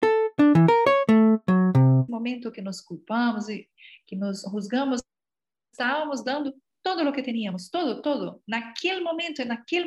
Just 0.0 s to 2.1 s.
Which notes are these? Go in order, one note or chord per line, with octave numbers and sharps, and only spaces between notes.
A4
D4
E3
A#4
C#5
A3
F#3
C3